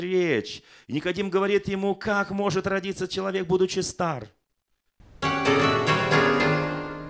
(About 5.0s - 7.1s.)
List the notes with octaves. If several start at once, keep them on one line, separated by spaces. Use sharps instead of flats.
C#4 G4 F#5
A#2 C#3 A4 D5 D#5 A5
D4 F#4 E5
G3 F#4 C5 C#5 G5
B3 C#4 D4 F4 G#4 A#4
D#3 D4 F4 C5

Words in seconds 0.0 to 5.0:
речь. И Никодим говорит ему, как может родиться человек, будучи стар?